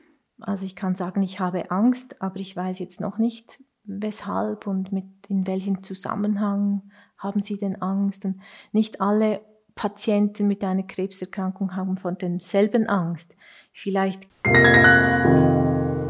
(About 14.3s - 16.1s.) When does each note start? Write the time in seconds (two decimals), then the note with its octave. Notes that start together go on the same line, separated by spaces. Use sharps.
14.45 F2 C3 F3 A#3 C7
14.55 A#6
14.64 G#6
14.74 A#6
14.84 F#6
15.24 F2 C3 D#3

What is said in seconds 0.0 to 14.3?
Also ich kann sagen, ich habe Angst, aber ich weiß jetzt noch nicht, weshalb und mit in welchem Zusammenhang haben Sie denn Angst? Und nicht alle Patienten mit einer Krebserkrankung haben von demselben Angst. Vielleicht